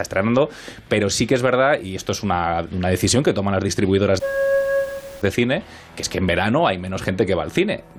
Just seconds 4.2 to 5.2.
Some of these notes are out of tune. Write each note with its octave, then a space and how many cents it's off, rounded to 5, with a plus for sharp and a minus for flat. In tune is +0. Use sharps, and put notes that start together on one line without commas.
C#5 -20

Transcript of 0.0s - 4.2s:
estrenando, pero sí que es verdad, y esto es una, una decisión que toman las distribuidoras